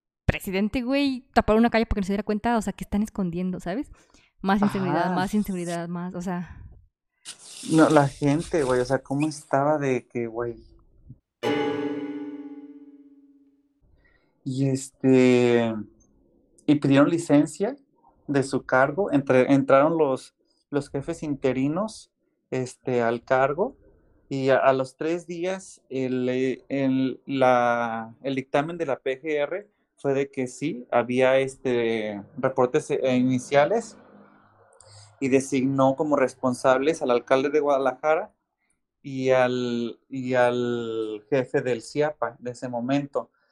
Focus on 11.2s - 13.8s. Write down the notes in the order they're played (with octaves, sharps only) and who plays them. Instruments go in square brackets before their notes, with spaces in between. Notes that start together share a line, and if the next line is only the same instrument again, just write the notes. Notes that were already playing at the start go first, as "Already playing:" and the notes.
[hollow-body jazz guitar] C#4 D4 G#4 A4 B4 D5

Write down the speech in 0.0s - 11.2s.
presidente, güey, tapar una calle para que no se diera cuenta, o sea, que están escondiendo, ¿sabes? Más inseguridad, más inseguridad, más, o sea. No, la gente, güey, o sea, ¿cómo estaba de que, güey?